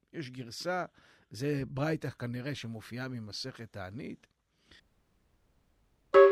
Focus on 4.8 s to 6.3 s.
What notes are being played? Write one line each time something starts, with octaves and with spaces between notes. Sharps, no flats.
G4 C#5